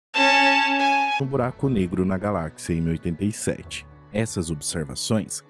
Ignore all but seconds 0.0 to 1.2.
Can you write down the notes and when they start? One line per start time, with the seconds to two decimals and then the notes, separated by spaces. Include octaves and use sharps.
0.14 C#4 A5
0.79 G#5